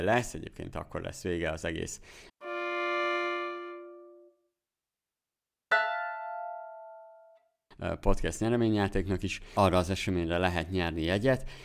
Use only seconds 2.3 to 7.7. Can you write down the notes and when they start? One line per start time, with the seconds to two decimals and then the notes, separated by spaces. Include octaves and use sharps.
2.44 F4 D5
5.71 E5 F5 A5 F#6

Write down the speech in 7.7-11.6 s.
podcast nyereményjátéknak is, arra az eseményre lehet nyerni jegyet,